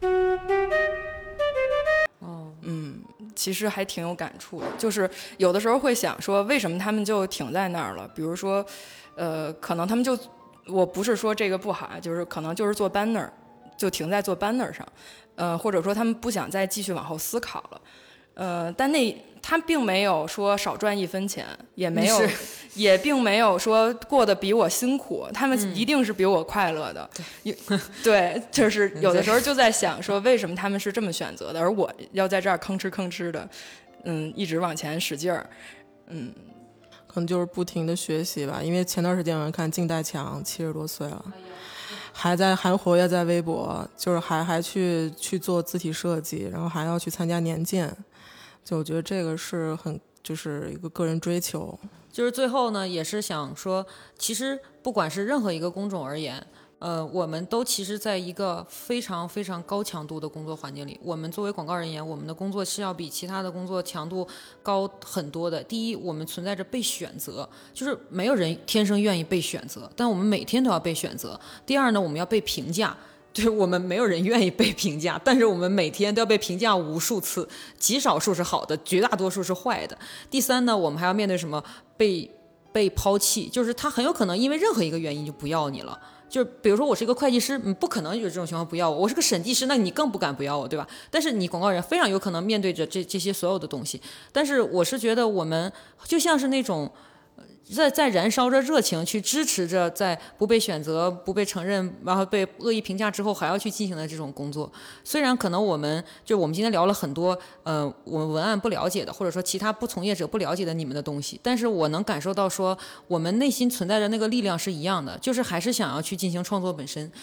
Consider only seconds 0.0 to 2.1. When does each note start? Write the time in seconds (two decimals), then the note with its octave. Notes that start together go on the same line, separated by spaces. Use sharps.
0.02 F#4
0.49 G4
0.70 D#5
1.39 D5
1.55 C5
1.70 D5
1.85 D#5